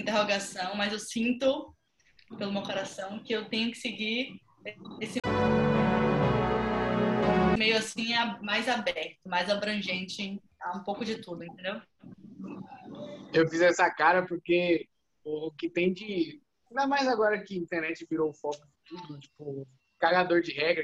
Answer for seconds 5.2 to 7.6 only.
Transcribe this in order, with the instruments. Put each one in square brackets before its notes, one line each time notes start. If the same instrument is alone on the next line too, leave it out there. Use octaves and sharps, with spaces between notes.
[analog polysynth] A1 G2 D3 F#3 A3 B4
B4
A1 G2 D3 F#3 A3
B1 B2 F#3 A3 G#4
B1 B2 F#3 A3
D2 C#3 F3 G#3 F#4